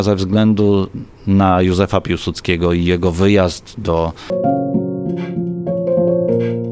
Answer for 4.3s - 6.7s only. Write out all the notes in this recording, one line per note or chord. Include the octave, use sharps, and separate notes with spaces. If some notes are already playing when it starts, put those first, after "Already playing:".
Already playing: F#3 A#3 A#4 C5 C#5
C#3 F5
F#3
F3
F3
F3 C#5
C5
F3
C#5
A#2 A#4